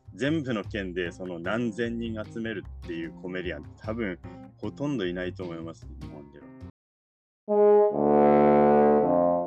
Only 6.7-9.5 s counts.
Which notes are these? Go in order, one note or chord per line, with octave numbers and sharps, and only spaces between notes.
G#3
D2
F2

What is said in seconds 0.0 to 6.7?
全部の県でその何千人集めるっていうコメディアンって多分ほとんどいないと思います、日本では。